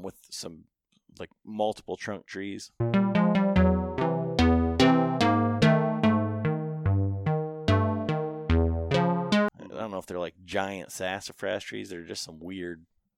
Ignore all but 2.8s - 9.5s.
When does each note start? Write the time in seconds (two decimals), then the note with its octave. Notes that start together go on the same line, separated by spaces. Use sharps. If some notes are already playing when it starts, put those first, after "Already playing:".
Already playing: A#2
2.94 G3
3.15 F3 G#3
3.35 G3
3.56 E2 F#3
3.98 C3 E3
4.39 E2 B3
4.80 C3 E3 C4
5.21 G#2 A#3
5.62 D#3 A3
6.03 G#2 A3
6.45 D#3
6.86 G2
7.26 D#3
7.68 G2 A3
8.09 D#3
8.50 E2
8.91 C#3 F3
9.32 G#3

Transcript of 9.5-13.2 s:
I don't know if they're like giant sassafras trees. They're just some weird